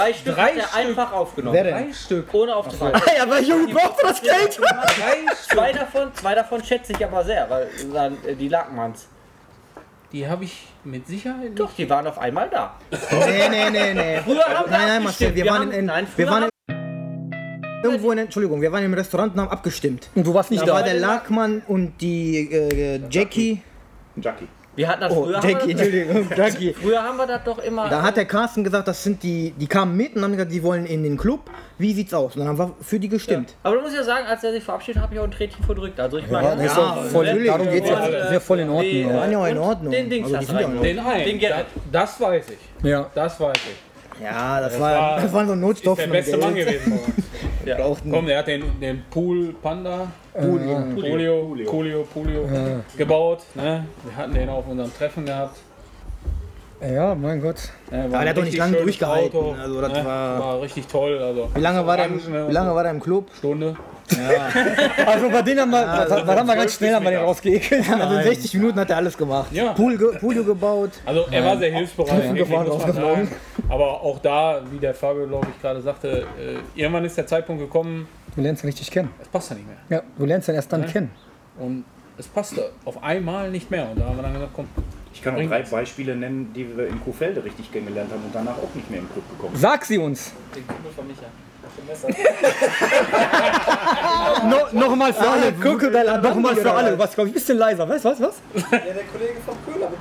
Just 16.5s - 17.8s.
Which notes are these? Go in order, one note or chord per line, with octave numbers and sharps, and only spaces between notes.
C3 E3 D#5
E5
D#5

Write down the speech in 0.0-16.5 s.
drei Stück Drei hat er Stück. einfach aufgenommen. Wer denn? Stück. Ohne aufzufallen. Hey, aber Junge, braucht das Geld? Zwei davon, zwei davon schätze ich aber sehr, weil dann, äh, die Lackmanns. Die habe ich mit Sicherheit Doch, die waren auf einmal da. Nee, nee, nee, nee. Früher haben wir Nein, nein, Marcel, wir Wir waren, haben- in, nein, wir waren haben